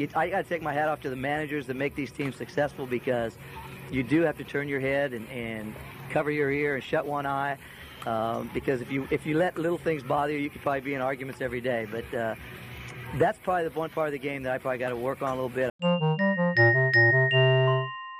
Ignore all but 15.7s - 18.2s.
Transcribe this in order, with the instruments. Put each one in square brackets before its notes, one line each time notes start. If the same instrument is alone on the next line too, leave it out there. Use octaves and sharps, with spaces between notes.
[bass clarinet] F3 [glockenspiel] F7
[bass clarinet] D#3
[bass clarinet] G3 [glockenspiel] A#6
[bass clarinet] F3
[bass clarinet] A#2 [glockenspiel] A#6
[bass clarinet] C3
[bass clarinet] A#2 [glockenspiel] A#6
[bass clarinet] C3
[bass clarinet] C3 [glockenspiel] F7
[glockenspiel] C6